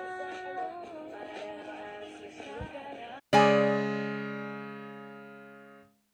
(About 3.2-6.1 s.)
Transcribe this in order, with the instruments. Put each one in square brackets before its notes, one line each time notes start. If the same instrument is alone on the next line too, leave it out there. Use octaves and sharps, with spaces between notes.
[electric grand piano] C#3 G#3 [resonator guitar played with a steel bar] D5 G#5